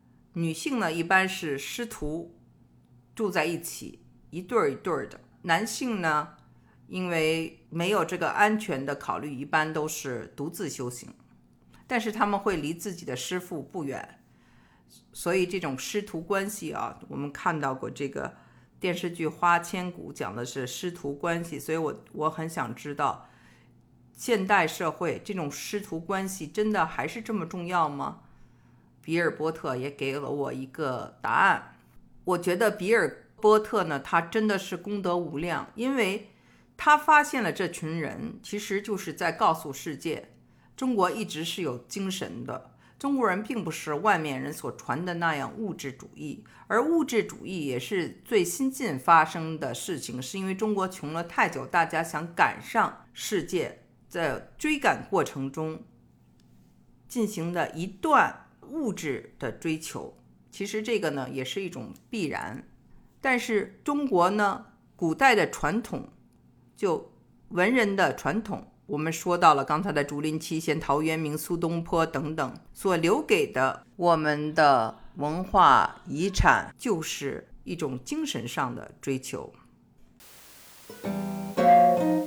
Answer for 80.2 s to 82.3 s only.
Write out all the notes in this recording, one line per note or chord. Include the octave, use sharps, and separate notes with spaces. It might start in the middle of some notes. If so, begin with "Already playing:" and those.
B4
E2 G3
F3 A#3 F#4 C5 C#5 E5
F3 D#4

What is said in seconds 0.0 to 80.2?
女性呢一般是师徒住在一起，一对儿一对儿的；男性呢，因为没有这个安全的考虑，一般都是独自修行。但是他们会离自己的师傅不远，所以这种师徒关系啊，我们看到过这个。电视剧《花千骨》讲的是师徒关系，所以我我很想知道，现代社会这种师徒关系真的还是这么重要吗？比尔波特也给了我一个答案。我觉得比尔波特呢，他真的是功德无量，因为他发现了这群人，其实就是在告诉世界，中国一直是有精神的，中国人并不是外面人所传的那样物质主义，而物质主义也是最新近发生的事情，是因为中国穷了太久，大家想赶上世界，在追赶过程中进行的一段物质的追求。其实这个呢也是一种必然，但是中国呢古代的传统，就文人的传统。我们说到了刚才的竹林七贤、陶渊明、苏东坡等等所留给的我们的文化遗产，就是一种精神上的追求。